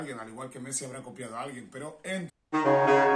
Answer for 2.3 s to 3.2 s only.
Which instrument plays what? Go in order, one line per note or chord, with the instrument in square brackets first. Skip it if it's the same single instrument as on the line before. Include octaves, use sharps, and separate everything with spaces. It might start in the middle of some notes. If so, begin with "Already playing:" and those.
[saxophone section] D#3
[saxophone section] C#3 [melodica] D#4 F#4 C#5
[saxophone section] C#3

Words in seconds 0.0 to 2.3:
alguien, al igual que Messi habrá copiado a alguien, pero en